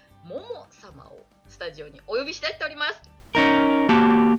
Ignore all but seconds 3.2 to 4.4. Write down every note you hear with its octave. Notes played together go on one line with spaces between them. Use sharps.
C#4 D#4 A#4
A#3 F#4 G4 A5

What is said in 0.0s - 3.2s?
もも様をスタジオにお呼びしたいております。